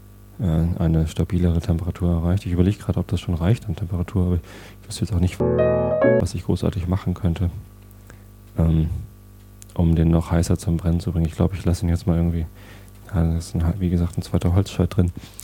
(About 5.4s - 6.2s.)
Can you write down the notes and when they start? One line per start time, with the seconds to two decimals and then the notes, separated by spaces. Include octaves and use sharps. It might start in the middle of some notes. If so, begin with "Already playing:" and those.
Already playing: E2 B2 A3
5.58 D#5
5.91 D#5
6.01 B2 A3 C#5